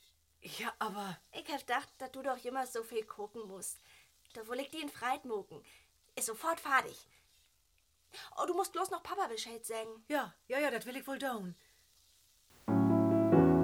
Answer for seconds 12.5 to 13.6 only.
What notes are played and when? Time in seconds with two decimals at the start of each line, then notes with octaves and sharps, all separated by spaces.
12.68 A2 F#3 C#4
12.90 E4
13.11 E4
13.32 E2 E3 C#4 F#4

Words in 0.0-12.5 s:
Ja, aber. Ich hab gedacht, dass du doch immer so viel gucken musst. Da will ich dir in Freit mucken. Ist sofort fertig. Oh, du musst bloß noch Papa Bescheid sagen. Ja, ja, ja, das will ich wohl down.